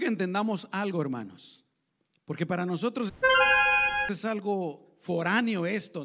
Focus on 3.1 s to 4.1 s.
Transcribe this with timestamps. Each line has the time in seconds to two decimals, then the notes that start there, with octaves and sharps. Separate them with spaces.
3.23 C5
3.29 C6
3.34 F6
3.40 G#5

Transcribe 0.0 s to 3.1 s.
que entendamos algo, hermanos. Porque para nosotros